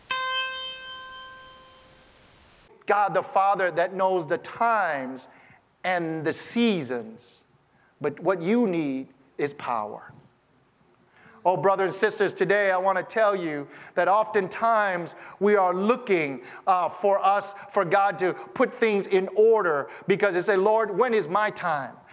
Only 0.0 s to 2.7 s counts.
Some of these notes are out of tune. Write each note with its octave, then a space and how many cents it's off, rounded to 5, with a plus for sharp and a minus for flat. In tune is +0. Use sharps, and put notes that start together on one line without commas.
C5 -10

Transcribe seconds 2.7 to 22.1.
God the Father that knows the times and the seasons. But what you need is power. Oh, brothers and sisters, today I want to tell you that oftentimes we are looking uh, for us, for God to put things in order because they say, Lord, when is my time?